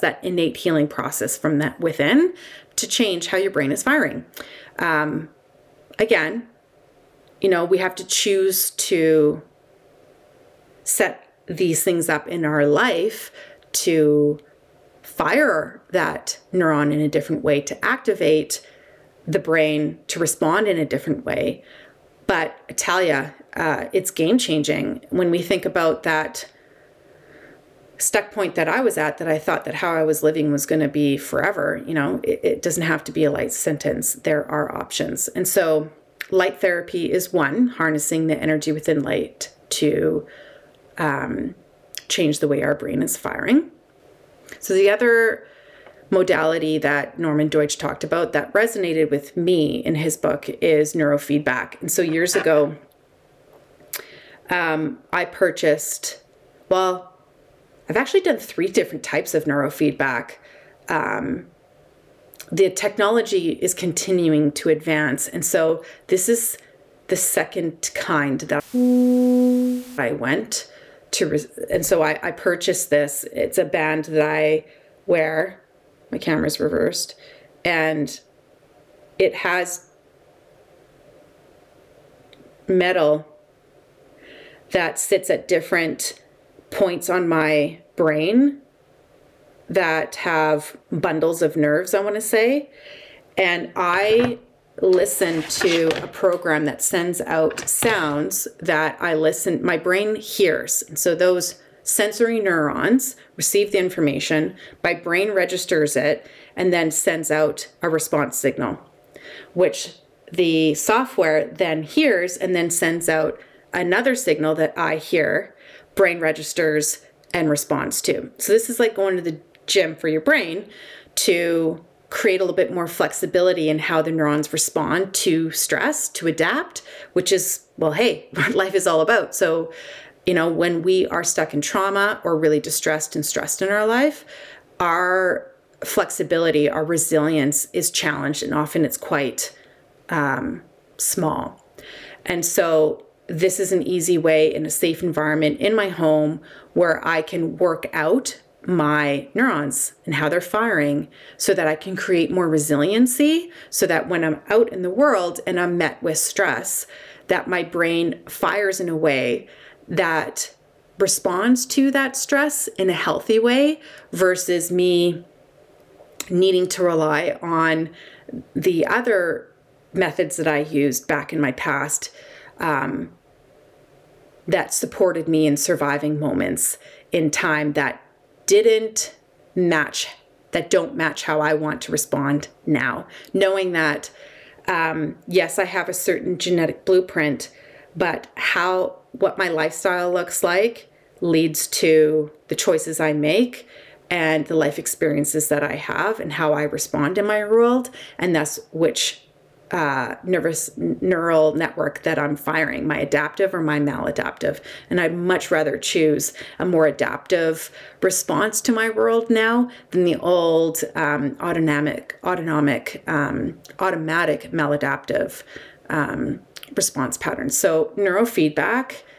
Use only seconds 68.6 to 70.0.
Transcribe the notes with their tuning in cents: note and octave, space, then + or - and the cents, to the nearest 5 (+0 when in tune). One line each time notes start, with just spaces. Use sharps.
B3 +15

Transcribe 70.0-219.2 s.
I went to. and so I, I purchased this. It's a band that I wear. My camera's reversed. And it has metal that sits at different points on my brain that have bundles of nerves, I want to say. And I listen to a program that sends out sounds that I listen, my brain hears. So those sensory neurons receive the information, my brain registers it, and then sends out a response signal, which the software then hears and then sends out another signal that I hear, brain registers and responds to. So this is like going to the gym for your brain to create a little bit more flexibility in how the neurons respond to stress, to adapt, which is, well, hey, what life is all about. So, you know, when we are stuck in trauma or really distressed and stressed in our life, our flexibility, our resilience is challenged, and often it's quite um, small. And so, this is an easy way in a safe environment in my home where I can work out my neurons and how they're firing so that I can create more resiliency so that when I'm out in the world and I'm met with stress that my brain fires in a way that responds to that stress in a healthy way versus me needing to rely on the other methods that I used back in my past um, that supported me in surviving moments in time that didn't match, that don't match how I want to respond now. Knowing that, um, yes, I have a certain genetic blueprint, but how, what my lifestyle looks like leads to the choices I make and the life experiences that I have and how I respond in my world, and thus which uh, nervous neural network that I'm firing, my adaptive or my maladaptive. And I'd much rather choose a more adaptive response to my world now than the old um, autonomic, autonomic, um, automatic maladaptive um, response patterns. So neurofeedback